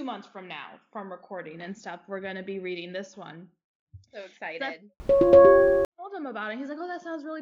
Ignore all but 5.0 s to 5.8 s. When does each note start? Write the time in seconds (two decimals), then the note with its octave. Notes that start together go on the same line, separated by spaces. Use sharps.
5.09 C#5
5.21 F4
5.33 C#5
5.45 G4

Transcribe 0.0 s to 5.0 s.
months from now from recording and stuff. We're gonna be reading this one. So excited.